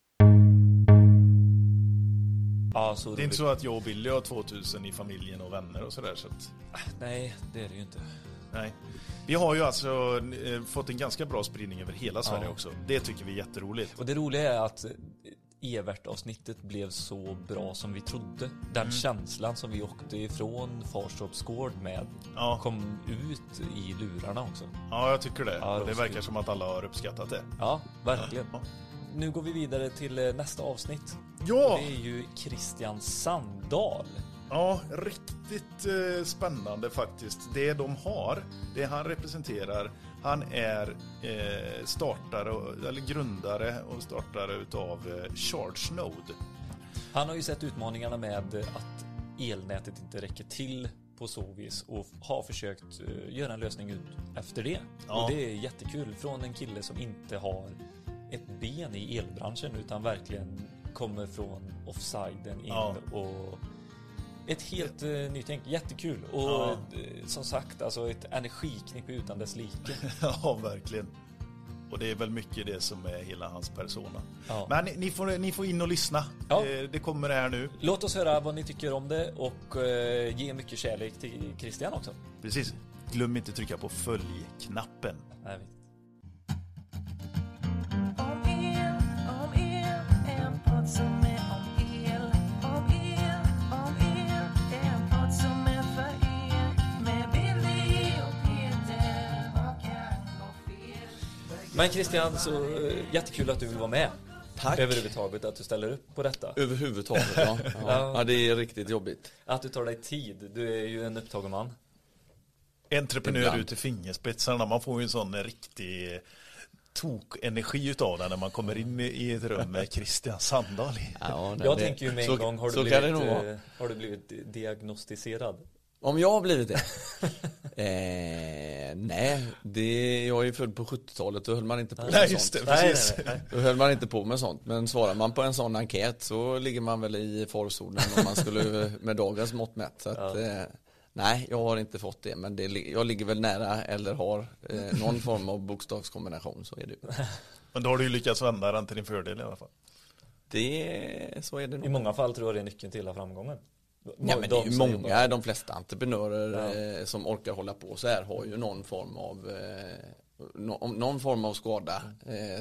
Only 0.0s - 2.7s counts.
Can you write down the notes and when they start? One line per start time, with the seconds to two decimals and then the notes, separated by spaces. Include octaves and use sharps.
0.20 G#2
0.88 G#2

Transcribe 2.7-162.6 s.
ja, Det är inte roligt. så att jag och Billy har 2000 i familjen och vänner och sådär så att, Nej, det är det ju inte. nej. Vi har ju alltså eh, fått en ganska bra spridning över hela Sverige Ja. också. Det tycker vi är jätteroligt. Och det roliga är att Evert-avsnittet blev så bra som vi trodde. Den Mm. känslan som vi åkte ifrån Farstorps gård med Ja. kom ut i lurarna också. Ja, jag tycker det. Ja, det det verkar som att alla har uppskattat det. Ja, verkligen. Ja. Nu går vi vidare till eh, nästa avsnitt. Ja! Och det är ju Christian Sandahl. Ja, riktigt eh, spännande faktiskt. Det de har, det han representerar, han är eh, startare, eller grundare och startare utav eh, Charge Node. Han har ju sett utmaningarna med att elnätet inte räcker till på så vis och har försökt eh, göra en lösning ut efter det. Ja. Och det är jättekul från en kille som inte har ett ben i elbranschen utan verkligen kommer från offsiden in Ja. och ett helt uh, nytänk. Jättekul och Ja. eh, som sagt alltså ett energiknippe utan dess like. ja, verkligen. Och det är väl mycket det som är hela hans persona. Ja. Men ni, ni, får, ni får in och lyssna. Ja. Eh, det kommer här nu. Låt oss höra vad ni tycker om det och eh, ge mycket kärlek till Christian också. Precis. Glöm inte trycka på följ-knappen. Men Christian, så eh, jättekul att du vill vara med. Tack. Överhuvudtaget att du ställer upp på detta. Överhuvudtaget ja. ja. Ja det är riktigt jobbigt. Att du tar dig tid. Du är ju en upptagen man. Entreprenör Ibland. ut i fingerspetsarna. Man får ju en sån riktig tok-energi utav den när man kommer in i ett rum med Christian Sandahl. Ja, Jag tänker ju med en så, gång, har du, det blivit, eh, har du blivit diagnostiserad? Om jag har blivit det? eh, nej, det, jag är ju född på 70-talet, då höll man inte på med Nej, sånt. just det. Nej, Precis. nej, nej. Då höll man inte på med sånt, men svarar man på en sån enkät så ligger man väl i farzonen om man skulle med dagens mått mätt. Så att, eh, nej, jag har inte fått det, men det, jag ligger väl nära eller har eh, någon form av bokstavskombination, så är det. Men då har du ju lyckats vända den till din fördel i alla fall. Det, så är det nog. I många fall tror jag det är nyckeln till hela framgången. Ja, men det är ju många, de flesta entreprenörer Ja. eh, som orkar hålla på så här har ju någon form av eh, någon form av skada eh,